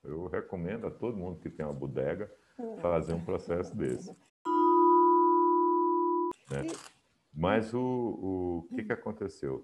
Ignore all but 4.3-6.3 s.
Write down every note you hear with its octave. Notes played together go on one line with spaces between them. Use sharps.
D#4 F4 B5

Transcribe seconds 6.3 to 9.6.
Né? Mas o, o que, que aconteceu?